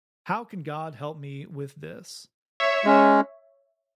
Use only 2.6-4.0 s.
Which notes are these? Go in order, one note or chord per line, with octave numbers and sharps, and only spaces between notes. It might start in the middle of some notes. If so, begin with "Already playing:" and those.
Already playing: C#5 E5
G#3 C#4